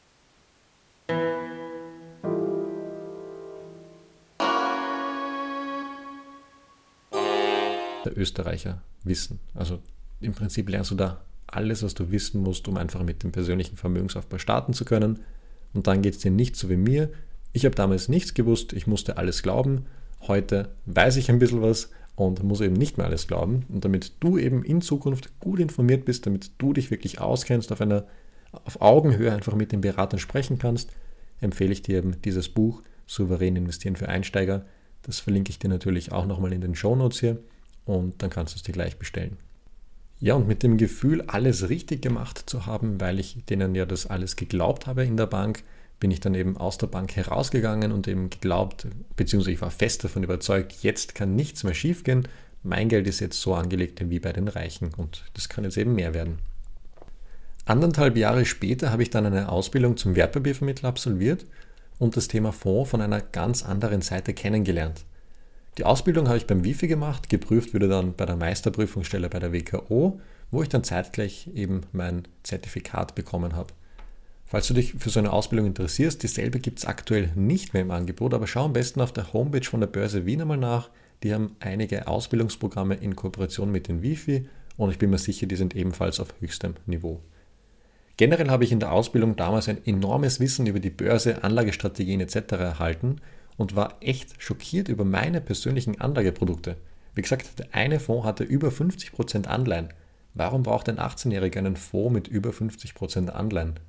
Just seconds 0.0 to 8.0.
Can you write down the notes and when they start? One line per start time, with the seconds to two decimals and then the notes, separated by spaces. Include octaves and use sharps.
1.09 E3 B3 B4
2.23 E3 G3 F4 G4 A4 D#5
4.40 E3 A#3 C#4 F#4
7.13 G#2 F4 G4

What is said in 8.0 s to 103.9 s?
der Österreicher wissen. Also im Prinzip lernst du da alles, was du wissen musst, um einfach mit dem persönlichen Vermögensaufbau starten zu können. Und dann geht es dir nicht so wie mir. Ich habe damals nichts gewusst, ich musste alles glauben. Heute weiß ich ein bisschen was, und muss eben nicht mehr alles glauben. Und damit du eben in Zukunft gut informiert bist, damit du dich wirklich auskennst, auf einer auf Augenhöhe einfach mit den Beratern sprechen kannst, empfehle ich dir eben dieses Buch Souverän investieren für Einsteiger. Das verlinke ich dir natürlich auch nochmal in den Show Notes hier und dann kannst du es dir gleich bestellen. Ja, und mit dem Gefühl, alles richtig gemacht zu haben, weil ich denen ja das alles geglaubt habe in der Bank, bin ich dann eben aus der Bank herausgegangen und eben geglaubt, beziehungsweise ich war fest davon überzeugt, jetzt kann nichts mehr schiefgehen. Mein Geld ist jetzt so angelegt wie bei den Reichen und das kann jetzt eben mehr werden. Anderthalb Jahre später habe ich dann eine Ausbildung zum Wertpapiervermittler absolviert und das Thema Fonds von einer ganz anderen Seite kennengelernt. Die Ausbildung habe ich beim Wifi gemacht, geprüft wurde dann bei der Meisterprüfungsstelle bei der WKO, wo ich dann zeitgleich eben mein Zertifikat bekommen habe. Falls du dich für so eine Ausbildung interessierst, dieselbe gibt es aktuell nicht mehr im Angebot, aber schau am besten auf der Homepage von der Börse Wien einmal nach. Die haben einige Ausbildungsprogramme in Kooperation mit den Wifi und ich bin mir sicher, die sind ebenfalls auf höchstem Niveau. Generell habe ich in der Ausbildung damals ein enormes Wissen über die Börse, Anlagestrategien etc. erhalten und war echt schockiert über meine persönlichen Anlageprodukte. Wie gesagt, der eine Fonds hatte über 50% Anleihen. Warum braucht ein 18-Jähriger einen Fonds mit über 50% Anleihen?